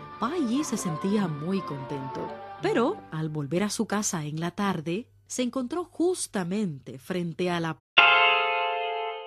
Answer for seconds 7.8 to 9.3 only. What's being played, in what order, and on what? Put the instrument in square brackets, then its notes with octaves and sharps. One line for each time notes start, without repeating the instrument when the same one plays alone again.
[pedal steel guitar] G#4 A4 C5 F5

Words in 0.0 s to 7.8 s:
Paggi se sentía muy contento. Pero al volver a su casa en la tarde, se encontró justamente frente a la